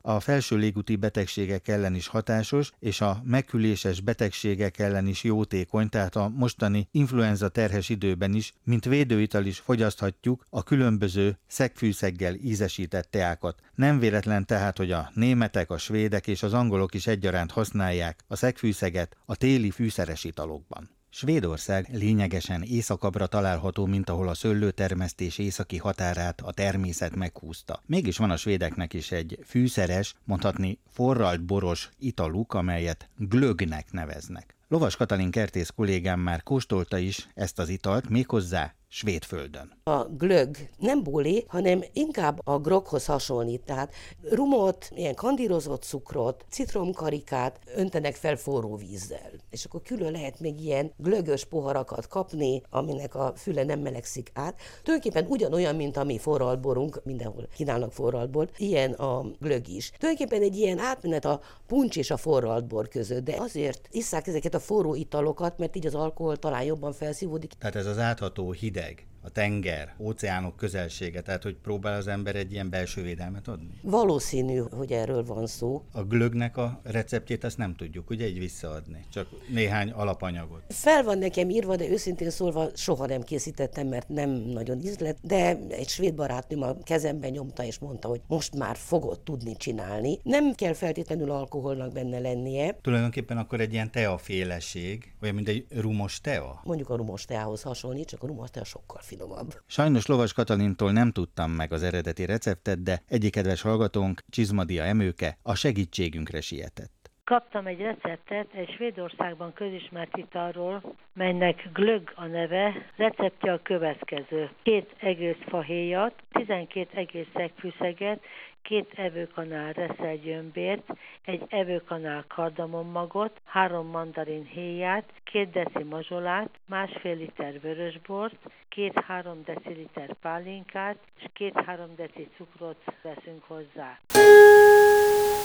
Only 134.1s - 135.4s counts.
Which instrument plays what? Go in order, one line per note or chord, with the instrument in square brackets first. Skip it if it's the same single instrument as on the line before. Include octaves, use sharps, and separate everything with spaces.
[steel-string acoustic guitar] G#4 G#5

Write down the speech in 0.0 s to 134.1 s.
A felső légúti betegségek ellen is hatásos, és a megküléses betegségek ellen is jótékony, tehát a mostani influenza terhes időben is, mint védőital is fogyaszthatjuk a különböző szegfűszeggel ízesített teákat. Nem véletlen tehát, hogy a németek, a svédek és az angolok is egyaránt használják a szegfűszeget a téli fűszeres italokban. Svédország lényegesen északabbra található, mint ahol a szőlőtermesztés északi határát a természet meghúzta. Mégis van a svédeknek is egy fűszeres, mondhatni forralt boros italuk, amelyet glögnek neveznek. Lovas Katalin kertész kollégám már kóstolta is ezt az italt, méghozzá svéd földön. A glög nem bóli, hanem inkább a groghoz hasonlít. Tehát rumot, ilyen kandírozott cukrot, citromkarikát öntenek fel forró vízzel. És akkor külön lehet még ilyen glögös poharakat kapni, aminek a füle nem melegszik át. Tulajdonképpen ugyanolyan, mint a mi forralborunk, mindenhol kínálnak forralbor, ilyen a glög is. Tulajdonképpen egy ilyen átmenet a puncs és a forralbor között, de azért isszák ezeket a forró italokat, mert így az alkohol talán jobban felszívódik. Tehát ez az átható hideg a tenger, óceánok közelsége, tehát hogy próbál az ember egy ilyen belső védelmet adni? Valószínű, hogy erről van szó. A glögnek a receptjét azt nem tudjuk, ugye egy visszaadni, csak néhány alapanyagot. Fel van nekem írva, de őszintén szólva soha nem készítettem, mert nem nagyon ízlet, de egy svéd barátnőm a kezemben nyomta és mondta, hogy most már fogod tudni csinálni. Nem kell feltétlenül alkoholnak benne lennie. Tulajdonképpen akkor egy ilyen teaféleség, olyan mint egy rumos tea? Mondjuk a rumos teához hasonlít, csak a rumos tea sokkal finomabb. Sajnos Lovas Katalintól nem tudtam meg az eredeti receptet, de egyik kedves hallgatónk, Csizmadia Emőke, a segítségünkre sietett. Kaptam egy receptet egy Svédországban közismert italról, melynek glög a neve, receptje a következő. Két egész fahéjat, 12 egész szegfűszeget két evőkanál reszelgyömbért, egy evőkanál kardamommagot, három mandarin héját, két deci mazsolát, másfél liter vörösbort, két-három deciliter pálinkát, és két-három deci cukrot veszünk hozzá.